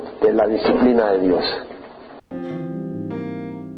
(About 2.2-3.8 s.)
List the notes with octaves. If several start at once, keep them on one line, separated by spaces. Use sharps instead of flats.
F3 C4
E3
G3
G#2
A#3 C4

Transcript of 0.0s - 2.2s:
de la disciplina de Dios.